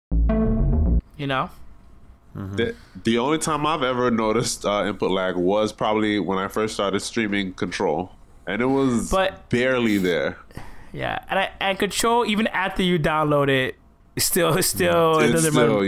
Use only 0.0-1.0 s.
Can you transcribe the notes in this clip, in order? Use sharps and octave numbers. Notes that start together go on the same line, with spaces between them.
A1
A3
D#1
F#1
D#2
A#1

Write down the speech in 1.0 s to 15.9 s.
You know? The, the only time I've ever noticed uh, input lag was probably when I first started streaming Control, and it was But- barely there. Yeah, and I, and control even after you download it, still still it it's doesn't still run.